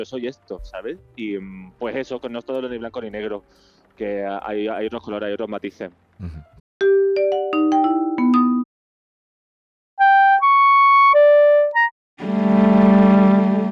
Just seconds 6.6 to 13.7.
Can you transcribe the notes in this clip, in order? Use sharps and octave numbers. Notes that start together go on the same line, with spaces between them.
G4
D5
F#5
D#4
G5
E4
B3
D#6
G5
C#6
D5
A#5
G3 A3